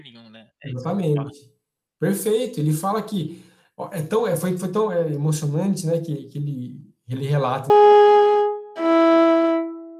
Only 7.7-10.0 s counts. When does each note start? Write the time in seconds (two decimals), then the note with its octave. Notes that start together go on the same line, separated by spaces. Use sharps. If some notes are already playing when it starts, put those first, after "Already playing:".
Already playing: G#4
8.81 E4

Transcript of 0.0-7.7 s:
Nenhum, né? é Exatamente. Perfeito. Ele fala que ó, é tão, é, foi, foi tão é, emocionante, né, que, que ele ele relata,